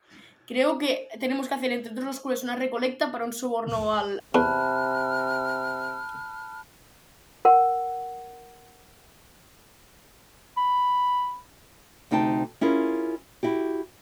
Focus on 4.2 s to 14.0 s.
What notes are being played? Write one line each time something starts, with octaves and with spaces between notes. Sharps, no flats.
E2 C3 A5 B5 F6 F#6
A#4 F#5
B5
D2 C3 D#4 G5 A5
C#4 E4 F4 G#4 A#4
E4 F#4 G4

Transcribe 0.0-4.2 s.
Creo que tenemos que hacer entre todos los clubes una recolecta para un soborno al,